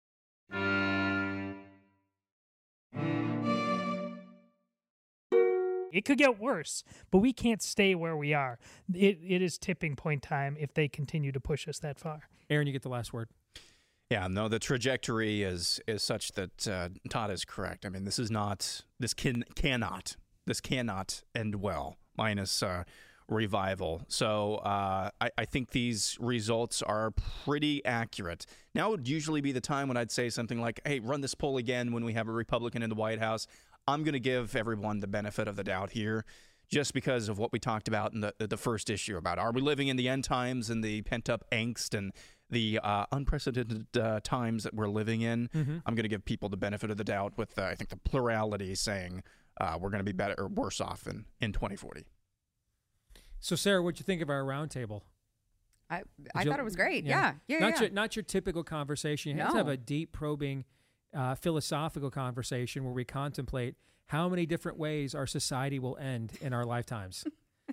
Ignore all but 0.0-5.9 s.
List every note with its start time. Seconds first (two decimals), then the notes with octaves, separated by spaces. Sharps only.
0.53 G2 G3 F4
2.93 A#2 D3 E3
3.43 F#3 A#3 D5
5.32 F#4 A#4